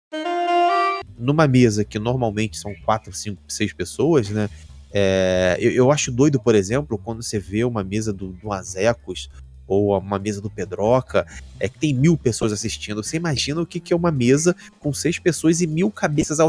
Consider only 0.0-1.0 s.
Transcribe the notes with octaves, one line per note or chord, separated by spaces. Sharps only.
D#4
F4
F4
G4